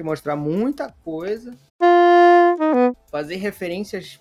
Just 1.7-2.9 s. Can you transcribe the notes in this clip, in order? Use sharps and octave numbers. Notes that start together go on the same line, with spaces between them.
F4
D#4
B3